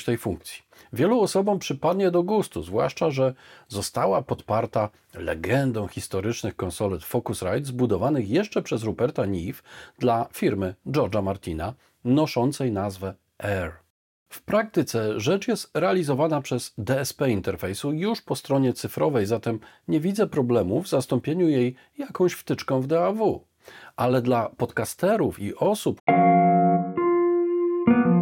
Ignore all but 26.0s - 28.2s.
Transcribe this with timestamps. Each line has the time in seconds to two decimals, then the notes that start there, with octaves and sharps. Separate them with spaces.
26.08 F3 F#3 C#4 A#4 F5
26.97 F4
27.87 A#3 B3
28.05 F3